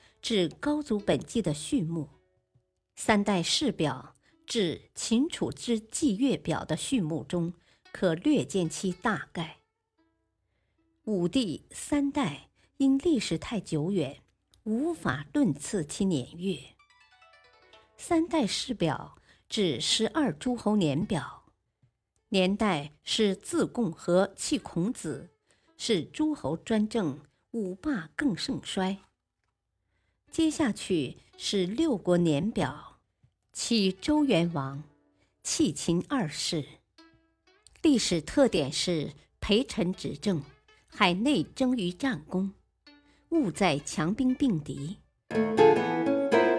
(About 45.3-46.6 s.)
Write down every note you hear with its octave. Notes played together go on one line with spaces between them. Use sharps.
D#2 A3
D3 F3 G#4 A4
E3 B3
C#4
B3 E4 F4 A#4 C5 E5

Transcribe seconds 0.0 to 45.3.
至高祖本纪的序幕，三代世表。至秦楚之纪月表的序幕中，可略见其大概。武帝三代因历史太久远，无法论次其年月。三代世表至十二诸侯年表，年代是自贡和弃孔子，是诸侯专政，五霸更盛衰。接下去是六国年表。起周元王，弃秦二世。历史特点是陪臣执政，海内争于战功，务在强兵并敌，